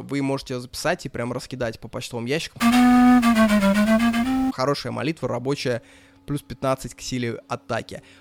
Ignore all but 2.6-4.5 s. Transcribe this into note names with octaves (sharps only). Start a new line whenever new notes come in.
A#3
B3
A#3
A3
G#3
G3
G#3
A3
A#3
A#3
C4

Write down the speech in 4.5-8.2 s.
Хорошая молитва, рабочая, плюс 15 к силе атаки.